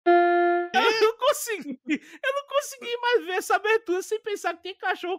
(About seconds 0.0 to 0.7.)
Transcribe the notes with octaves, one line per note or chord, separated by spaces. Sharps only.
F4